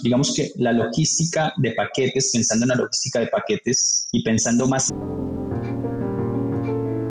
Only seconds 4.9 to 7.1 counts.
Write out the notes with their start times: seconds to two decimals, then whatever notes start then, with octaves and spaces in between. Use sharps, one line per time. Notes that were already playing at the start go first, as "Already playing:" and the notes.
Already playing: F1 D3 G3
5.01 F2
5.18 F1
5.35 G3
5.51 A#2
5.68 C#4
5.84 A#3
6.01 G3
6.18 A#2
6.34 C#4
6.52 A#2
6.68 A4
6.85 E4